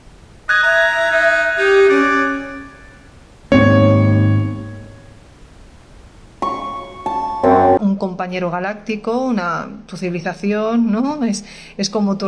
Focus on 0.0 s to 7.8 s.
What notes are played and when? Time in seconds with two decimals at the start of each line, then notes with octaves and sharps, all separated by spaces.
0.49 D#5 F#6 G#6
0.63 E5 A#5
1.11 D#4
1.58 D#4 G4
1.90 C#4 D5
3.52 D#2 G#2 B3 C4 C#5
6.42 C#6
7.06 A5
7.43 F#2 C4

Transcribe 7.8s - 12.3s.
un compañero galáctico, una, tu civilización, ¿no? Es, es como tu